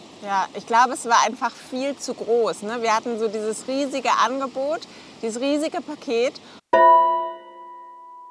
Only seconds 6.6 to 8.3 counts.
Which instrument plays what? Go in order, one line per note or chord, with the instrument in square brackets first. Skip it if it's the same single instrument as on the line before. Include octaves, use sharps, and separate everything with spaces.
[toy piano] F4 C5 E5 [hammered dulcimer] B5